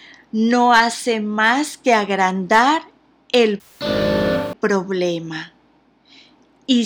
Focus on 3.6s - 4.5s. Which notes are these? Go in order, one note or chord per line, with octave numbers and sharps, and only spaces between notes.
G#1 F2 D4